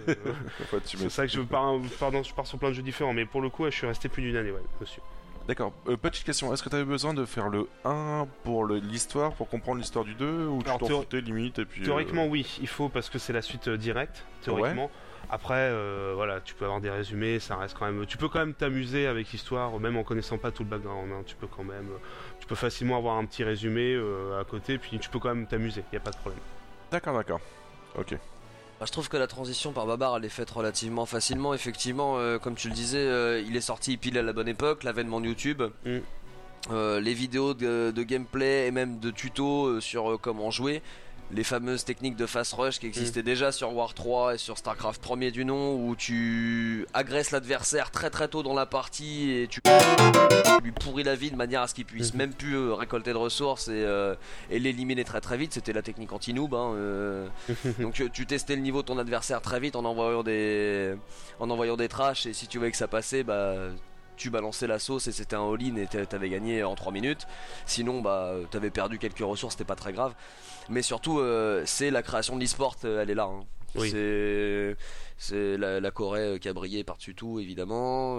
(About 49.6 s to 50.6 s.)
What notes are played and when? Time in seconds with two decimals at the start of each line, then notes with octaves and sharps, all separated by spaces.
49.65 D3 F#3 G3 C#4 F#4
49.79 E3 B3 D#4 F4 F#4
49.98 B2 G#3 F4 G4 A4 G#5
50.14 E3 G3 A#3 C4
50.30 F3 G3 B4
50.44 F4 G#4 A#4 E5